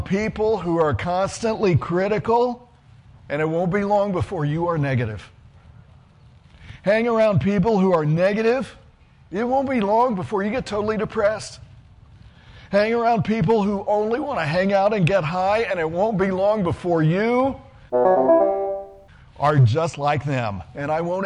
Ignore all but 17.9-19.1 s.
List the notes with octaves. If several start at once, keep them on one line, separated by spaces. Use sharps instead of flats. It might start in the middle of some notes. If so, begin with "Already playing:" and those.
B2
F#3
C3
E4
G3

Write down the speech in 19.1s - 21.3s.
are just like them. And I won't